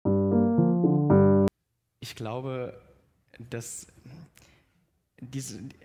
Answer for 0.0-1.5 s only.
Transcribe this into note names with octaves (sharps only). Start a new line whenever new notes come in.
G2
A#3
F3
D3
G2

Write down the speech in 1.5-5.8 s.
Ich glaube, dass diese,